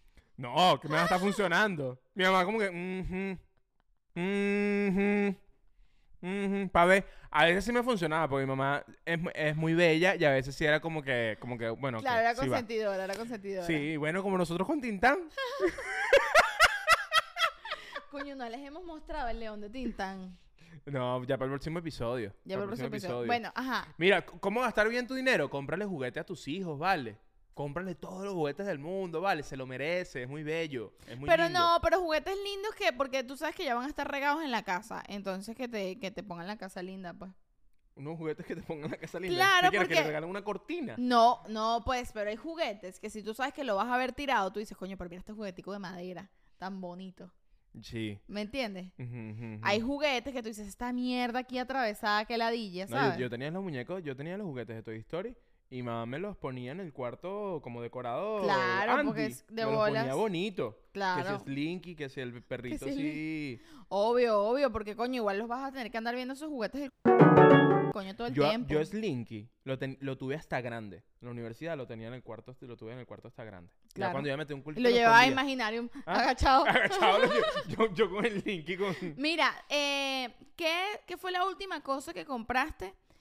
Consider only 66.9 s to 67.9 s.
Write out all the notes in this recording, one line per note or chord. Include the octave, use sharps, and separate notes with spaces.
A#3 F#4
D3 D#3 F3 D4 G#4 B4
D3 F#4 A4 C#5
D3 C#4 C#5
G4